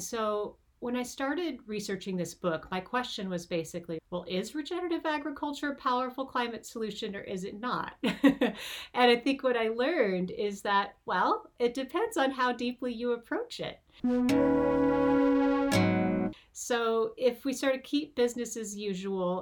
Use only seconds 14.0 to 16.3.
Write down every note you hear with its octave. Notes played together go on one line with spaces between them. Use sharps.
B3
D#2 C#4 B4
G#2 B2 F#3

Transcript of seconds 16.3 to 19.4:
So if we sort of keep business as usual